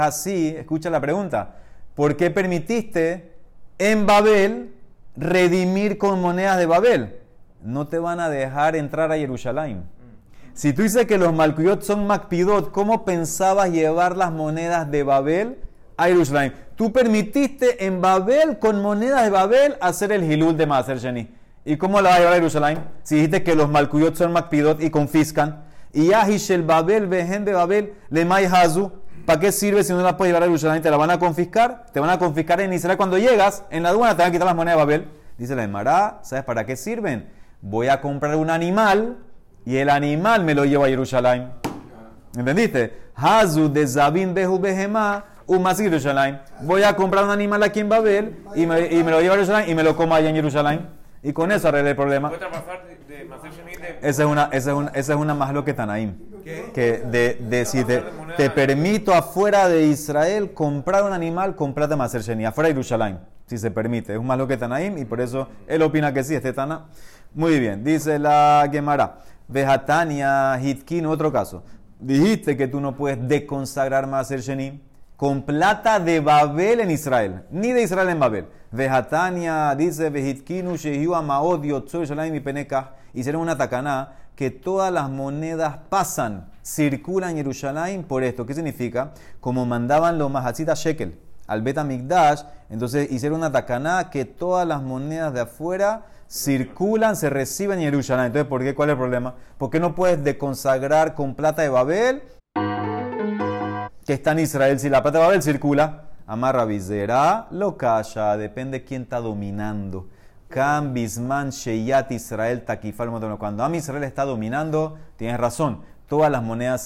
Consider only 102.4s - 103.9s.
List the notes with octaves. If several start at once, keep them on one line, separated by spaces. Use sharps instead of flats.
G#2 B4
G#2
A4
B3
A4
G#3
G#2 B4
G#2